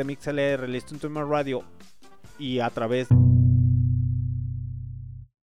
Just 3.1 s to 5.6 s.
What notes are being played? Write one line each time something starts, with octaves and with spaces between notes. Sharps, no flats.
F#1 B2